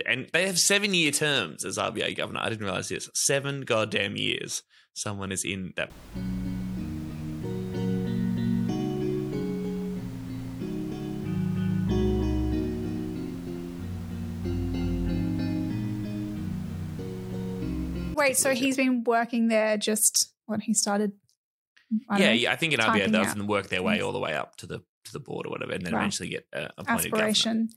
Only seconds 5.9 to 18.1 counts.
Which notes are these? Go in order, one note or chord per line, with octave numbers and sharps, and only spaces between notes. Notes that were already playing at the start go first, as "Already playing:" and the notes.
A#1 A#2 F#3 C#4
A#1 A#2 F#3 C#4
F2 D#3 A#3 D#4
F2 D#3 A#3 D#4
A#2 F#3 C#4 F#4 A#4
A#2 F#3 C#4 F#4 A#4
A#2 F#3 A#3
A#2 F#3 A#3
C#3 G#3 D#4 F#4
C#3 G#3 D#4 F#4
C3 F#3 C#4 G#4
C3 F#3 C#4 G#4
A#2 F3 C4
A#2 F3 C4
C#3 F3 G#3 D#4 F#4
C#3 F3 G#3 D#4 F#4
G#2 D#3 F#3
G#2 D#3 F#3
C2 A#2 G#3 D#4 F#4
C2 A#2 G#3 D#4 F#4
G#2 F3 A#3 D#4 F#4
G#2 F3 A#3 D#4 F#4
C3 F3 C4 F4
C3 F3 C4 F4
F#2 F3 A#3
F#2 F3 A#3
G#1 F#2 F3 C4 F4
G#1 F#2 F3 C4 F4
G#2 F3 C4 D#4
G#2 F3 C4 D#4
A#2 G#3 D#4
A#2 G#3 D#4
F#2 D#3 F#3 A#3
F#2 D#3 F#3 A#3
A#2 F#3 C#4 F#4 A#4
A#2 F#3 C#4 F#4 A#4
C2 C3 F3 C4 D#4
C3 F3 C4 D#4